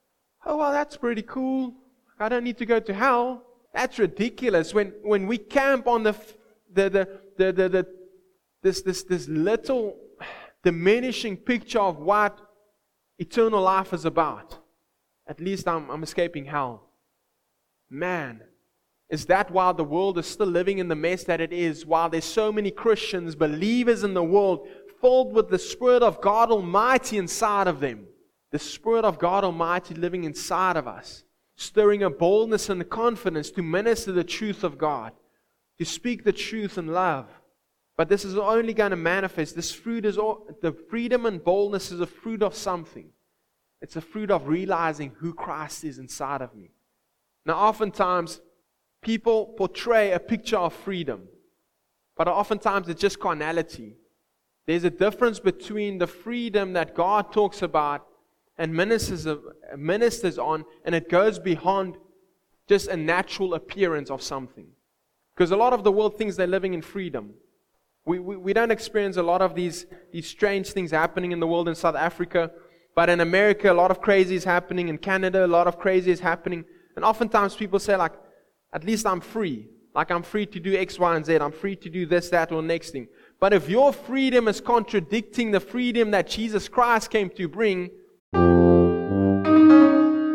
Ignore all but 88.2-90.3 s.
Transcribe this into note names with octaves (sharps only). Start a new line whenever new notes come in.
F2 G4
G2
D#4
D#4
C#4
D#4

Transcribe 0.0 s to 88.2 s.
oh, well, that's pretty cool. I don't need to go to hell. That's ridiculous. When, when we camp on the, the, the, the, the, the this, this, this little diminishing picture of what eternal life is about, at least I'm, I'm escaping hell. Man, is that while the world is still living in the mess that it is, while there's so many Christians, believers in the world, filled with the Spirit of God Almighty inside of them, the Spirit of God Almighty living inside of us, stirring a boldness and confidence to minister the truth of God, to speak the truth in love. But this is only going to manifest. This fruit is all, the freedom and boldness is a fruit of something. It's a fruit of realizing who Christ is inside of me. Now, oftentimes, people portray a picture of freedom, but oftentimes it's just carnality. There's a difference between the freedom that God talks about and ministers, ministers on, and it goes beyond just a natural appearance of something. Because a lot of the world thinks they're living in freedom. We, we, we don't experience a lot of these, these strange things happening in the world in South Africa, but in America, a lot of crazy is happening. In Canada, a lot of crazy is happening. And oftentimes people say, like, at least I'm free. Like, I'm free to do X, Y, and Z. I'm free to do this, that, or next thing. But if your freedom is contradicting the freedom that Jesus Christ came to bring,